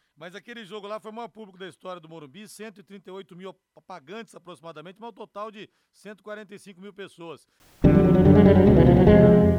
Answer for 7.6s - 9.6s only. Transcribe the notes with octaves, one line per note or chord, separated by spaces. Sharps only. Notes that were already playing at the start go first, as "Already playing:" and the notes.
F2 D3 G3
G3
F#3
F#3
F#2 D3 G3
G#3
G3
F#3
C#2 B2 G#3
E3
F3
F#3
F2 C3 G#3